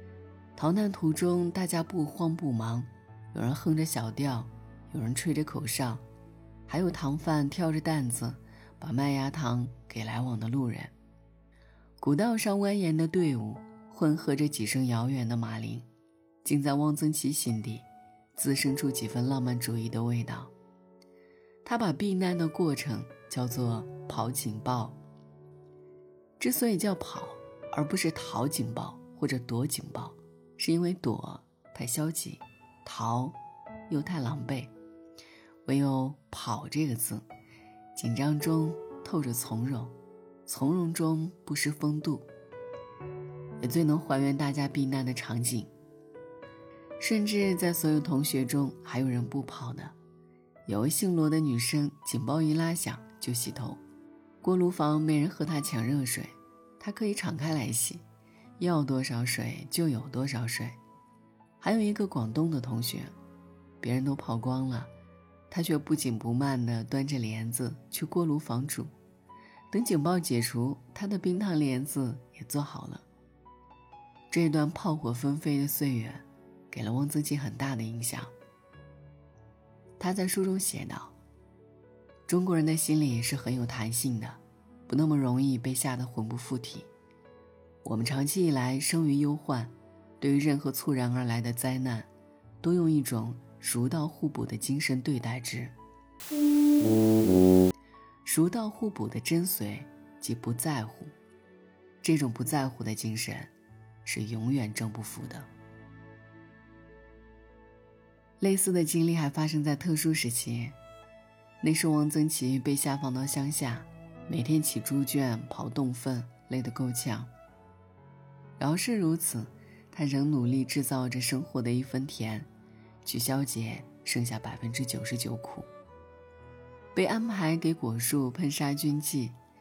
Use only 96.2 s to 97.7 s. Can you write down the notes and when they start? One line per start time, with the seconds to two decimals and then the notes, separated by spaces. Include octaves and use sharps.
96.32 D4
96.81 A2
97.24 F#2